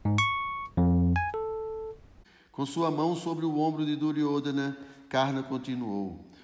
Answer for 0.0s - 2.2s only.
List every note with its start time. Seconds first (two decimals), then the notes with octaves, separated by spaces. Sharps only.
0.05 G#2
0.18 C#6
0.77 F2
1.16 G#5
1.34 A4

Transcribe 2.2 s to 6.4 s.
Com sua mão sobre o ombro de Duryodhana, Karna continuou: